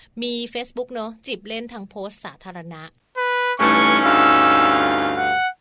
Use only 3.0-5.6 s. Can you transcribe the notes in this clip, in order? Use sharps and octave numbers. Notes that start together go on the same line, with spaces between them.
B4
G2 E3 A3 C#4 D#4 C#6
D2 G2 F5 E6
F#5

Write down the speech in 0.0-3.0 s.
มี Facebook เนอะจีบเล่นทางโพสสาธารณะ